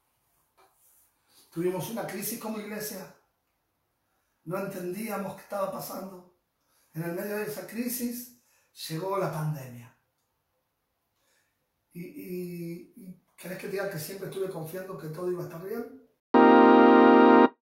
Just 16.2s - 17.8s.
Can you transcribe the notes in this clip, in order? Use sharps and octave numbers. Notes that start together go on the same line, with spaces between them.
A#3 C4 D#4 F4 G4 A#4